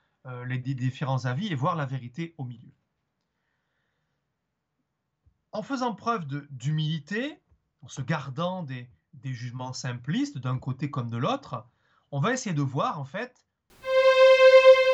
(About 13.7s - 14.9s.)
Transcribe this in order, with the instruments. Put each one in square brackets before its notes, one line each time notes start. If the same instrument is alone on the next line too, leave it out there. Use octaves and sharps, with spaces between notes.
[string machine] C5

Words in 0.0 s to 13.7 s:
les différents avis et voir la vérité au milieu. En faisant preuve d'humilité, en se gardant des, des jugements simplistes d'un côté comme de l'autre, on va essayer de voir en fait